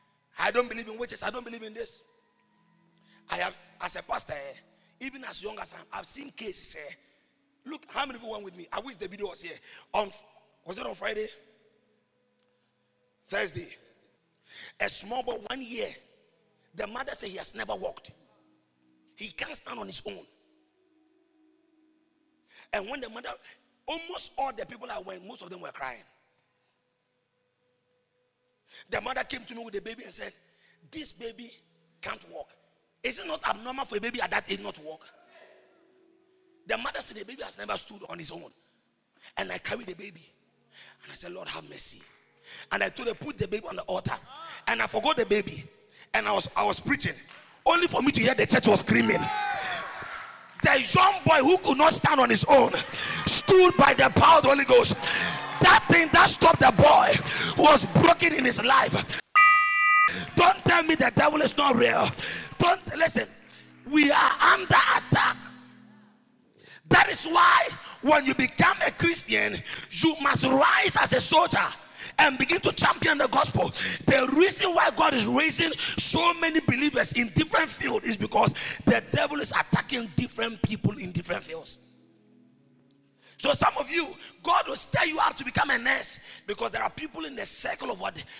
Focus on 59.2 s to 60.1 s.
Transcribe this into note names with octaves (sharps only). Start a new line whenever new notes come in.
D#6 B6 D7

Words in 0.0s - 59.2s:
I don't believe in witches. I don't believe in this. I have, as a pastor, eh, even as young as I am, I've seen cases. Eh, look, how many of you went with me? I wish the video was here. On was it on Friday? Thursday. A small boy, one year. The mother said he has never walked. He can't stand on his own. And when the mother, almost all the people that went, most of them were crying. The mother came to me with the baby and said, This baby can't walk. Is it not abnormal for a baby at that age not to walk? The mother said the baby has never stood on his own. And I carried the baby. And I said, Lord, have mercy. And I told her, put the baby on the altar. And I forgot the baby. And I was I was preaching. Only for me to hear the church was screaming. The young boy who could not stand on his own stood by the power of the Holy Ghost. That thing that stopped the boy was broken in his life.